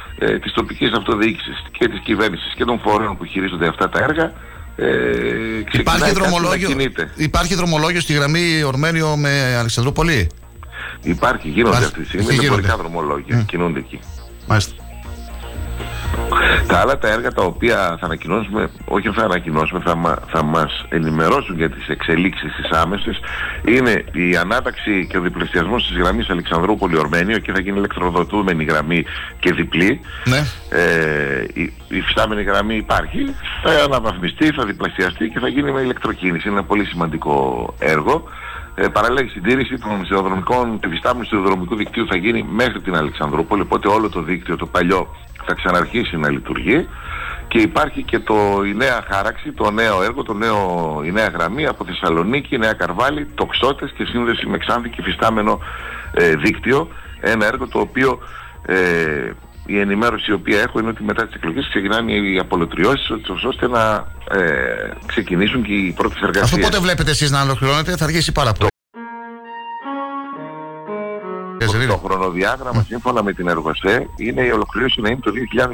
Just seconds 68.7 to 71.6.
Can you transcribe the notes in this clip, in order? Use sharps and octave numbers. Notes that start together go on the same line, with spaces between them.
A#3
A#5
C#4
D#3
G#3
F#3